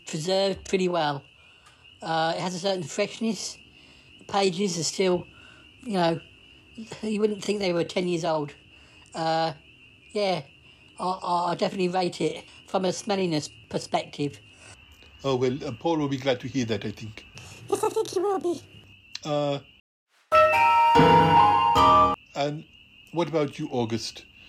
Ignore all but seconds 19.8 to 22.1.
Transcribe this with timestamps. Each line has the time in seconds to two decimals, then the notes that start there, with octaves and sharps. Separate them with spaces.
20.32 D#5 E6 E7
20.53 G5 A#5 D7 D#7
20.95 D2 G2 E3 A#4 B4 F5
21.37 G#5 C6
21.75 D#1 D#5 B5 D6 G7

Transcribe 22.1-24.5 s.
and what about you, August?